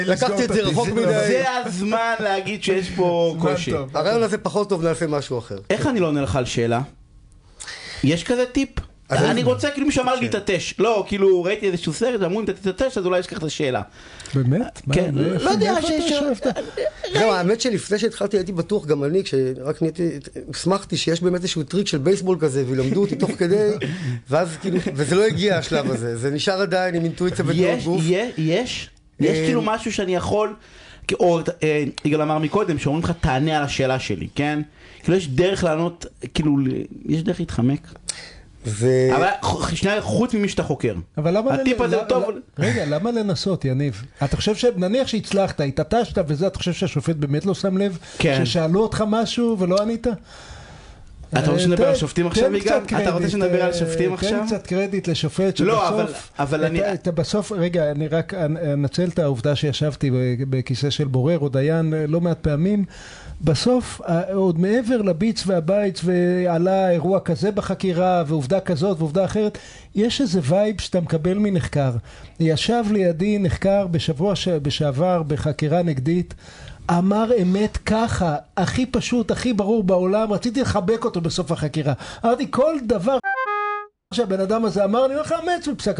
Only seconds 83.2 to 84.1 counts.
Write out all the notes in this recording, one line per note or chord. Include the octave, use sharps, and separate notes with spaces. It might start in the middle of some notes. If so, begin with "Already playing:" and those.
G5
C5
G#4